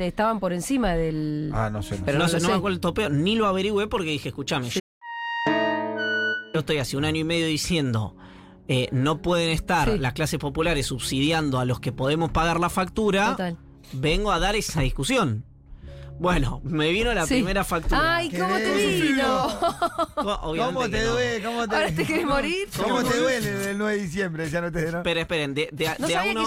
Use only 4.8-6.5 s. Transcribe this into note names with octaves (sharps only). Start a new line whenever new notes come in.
A#5
A2 A3 D#4
F#6